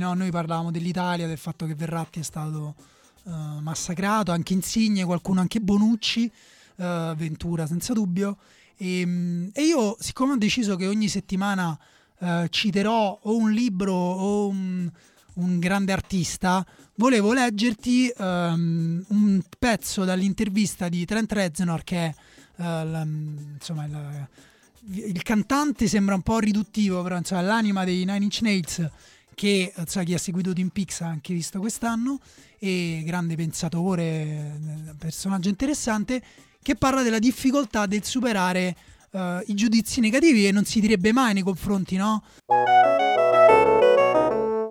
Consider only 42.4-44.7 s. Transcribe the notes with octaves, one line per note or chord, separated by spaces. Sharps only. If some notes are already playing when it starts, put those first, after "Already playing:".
B2 G#5
B2 F#5
C#4 E5
G#3 F#5
B2 E5
B2 E5
C#2 A4
A3 A4
F#3 B4
B2 C#5
C#2 D#4
A3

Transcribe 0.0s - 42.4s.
no? Noi parlavamo dell'Italia, del fatto che Verratti è stato eh, massacrato, anche Insigne, qualcuno anche Bonucci, eh, Ventura senza dubbio. E, mm, e io, siccome ho deciso che ogni settimana eh, citerò o un libro o un, un grande artista, volevo leggerti ehm, un pezzo dall'intervista di Trent Reznor che è eh, la- insomma il, il cantante sembra un po' riduttivo però insomma l'anima dei Nine Inch Nails che insomma, chi ha seguito Twin Peaks ha anche visto quest'anno e grande pensatore personaggio interessante che parla della difficoltà del superare eh, i giudizi negativi e non si direbbe mai nei confronti no?